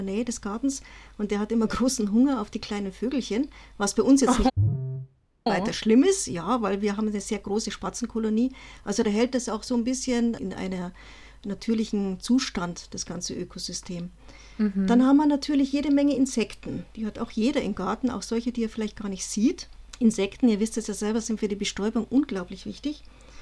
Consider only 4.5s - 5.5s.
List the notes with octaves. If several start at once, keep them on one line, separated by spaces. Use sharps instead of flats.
G2
A2
C#3
C3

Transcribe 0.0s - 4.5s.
Nähe des Gartens und der hat immer großen Hunger auf die kleinen Vögelchen, was bei uns jetzt nicht